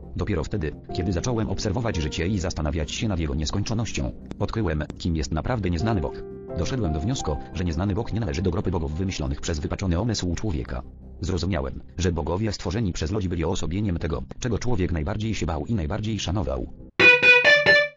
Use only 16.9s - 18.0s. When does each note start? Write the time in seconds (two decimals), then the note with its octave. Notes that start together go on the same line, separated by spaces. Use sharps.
17.01 B4
17.23 B4
17.45 D5
17.67 D5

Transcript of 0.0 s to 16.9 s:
Dopiero wtedy, kiedy zacząłem obserwować życie i zastanawiać się nad jego nieskończonością, odkryłem, kim jest naprawdę nieznany Bóg. Doszedłem do wniosku, że nieznany Bóg nie należy do grupy bogów wymyślonych przez wypaczony umysł człowieka. Zrozumiałem, że bogowie stworzeni przez ludzi byli osobieniem tego, czego człowiek najbardziej się bał i najbardziej szanował.